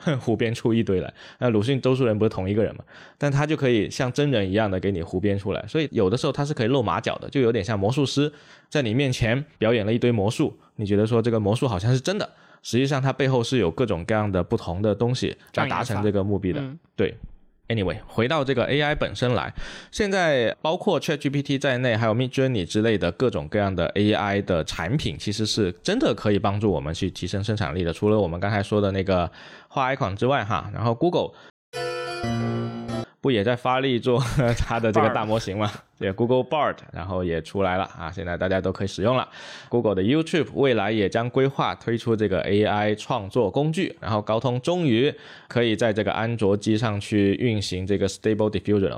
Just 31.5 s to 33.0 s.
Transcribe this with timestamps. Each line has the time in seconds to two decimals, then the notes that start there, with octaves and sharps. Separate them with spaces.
31.73 F4 A4 B4
32.07 F4 C#6
32.23 A#2 B5
32.40 A#1
32.89 A#2 C4 E4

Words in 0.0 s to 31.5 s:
胡编出一堆来。那鲁迅、周树人不是同一个人嘛？但他就可以像真人一样的给你胡编出来。所以有的时候他是可以露马脚的，就有点像魔术师在你面前表演了一堆魔术，你觉得说这个魔术好像是真的，实际上它背后是有各种各样的不同的东西来达成这个目的的。嗯对。Anyway，回到这个 AI 本身来，现在包括 ChatGPT 在内，还有 Midjourney 之类的各种各样的 AI 的产品，其实是真的可以帮助我们去提升生产力的。除了我们刚才说的那个 画 AI 款之外，哈，然后 Google